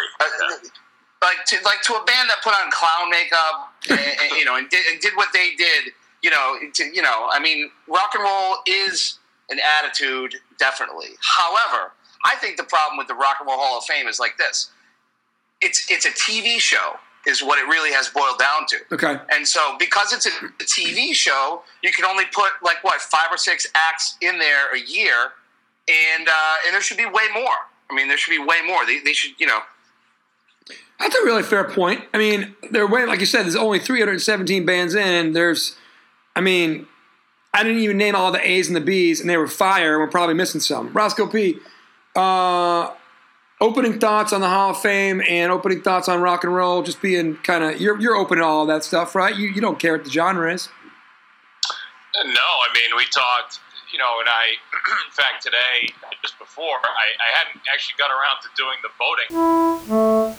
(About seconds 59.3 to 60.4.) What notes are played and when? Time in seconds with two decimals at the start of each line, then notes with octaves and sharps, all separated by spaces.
59.31 E4
59.88 A3